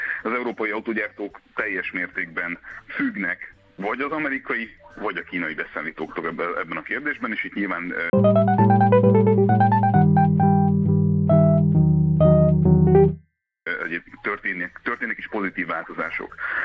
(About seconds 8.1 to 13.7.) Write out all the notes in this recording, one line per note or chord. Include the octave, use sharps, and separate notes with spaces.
A2 G3 C5
D#5
E5
F#5
A2 G3 A5
G5
G5
B4
A2 G3 B4
A4
A4
G4
A2 G3 F#5
G5
A5
G5
G2 D#3 G3 F#5
G5
G2 D#3 G3 G5
G2 D#3 G3
G2 D#3 G3 E5
E2 D#3 F#3
E2 D#3 F#3 D#5
E2 D#3 F#3
F#4
G4